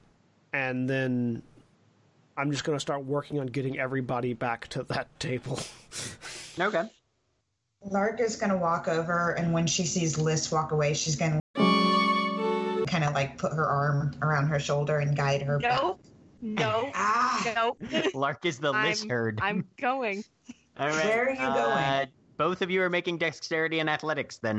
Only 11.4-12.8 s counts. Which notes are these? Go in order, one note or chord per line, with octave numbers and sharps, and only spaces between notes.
F#3 G#3 C#4 D5 C#6
F#4 A4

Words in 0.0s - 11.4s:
and then I'm just going to start working on getting everybody back to that table. Okay. Lark is going to walk over, and when she sees Liss walk away, she's going